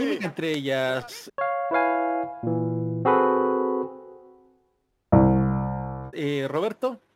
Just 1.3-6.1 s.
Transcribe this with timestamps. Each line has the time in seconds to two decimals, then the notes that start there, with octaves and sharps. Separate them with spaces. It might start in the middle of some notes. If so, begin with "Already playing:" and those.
1.38 C#5 F5
1.71 E4 B4 C#5 F5 G#5
2.43 A#2 E3
3.05 C4 F#4 G#4 A4 B4 B5
5.12 C2